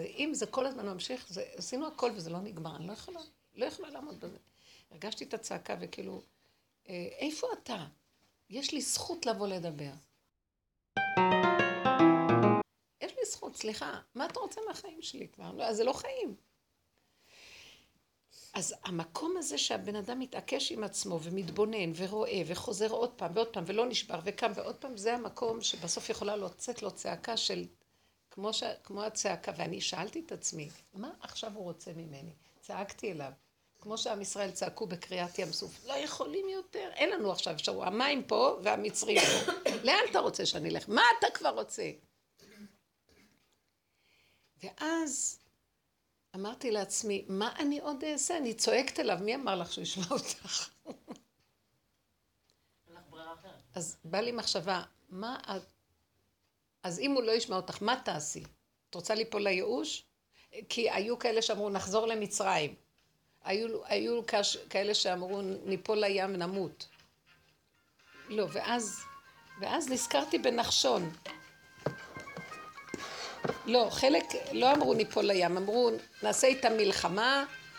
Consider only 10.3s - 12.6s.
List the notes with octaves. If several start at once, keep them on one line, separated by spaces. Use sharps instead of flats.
G5
F#3
D#5
F4
C#5
C4
E3
A#2
G#3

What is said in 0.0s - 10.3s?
אם זה כל הזמן ממשיך, זה, עשינו הכל וזה לא נגמר, אני לא יכולה, לא יכולה לעמוד בזה. הרגשתי את הצעקה וכאילו, אה, איפה אתה? יש לי זכות לבוא לדבר.